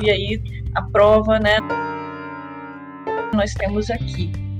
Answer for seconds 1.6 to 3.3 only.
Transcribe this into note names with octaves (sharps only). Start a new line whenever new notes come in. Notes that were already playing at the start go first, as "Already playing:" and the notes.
Already playing: F#2 D3
A#4
A4
A#4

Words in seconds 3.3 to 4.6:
Nós temos aqui